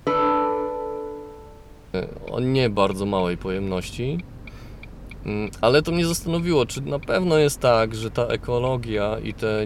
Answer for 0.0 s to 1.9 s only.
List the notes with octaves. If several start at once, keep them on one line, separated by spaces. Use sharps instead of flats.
D4 A4 B4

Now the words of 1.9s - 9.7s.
o nie bardzo małej pojemności Mm, Ale to mnie zastanowiło, czy na pewno jest tak, że ta ekologia i te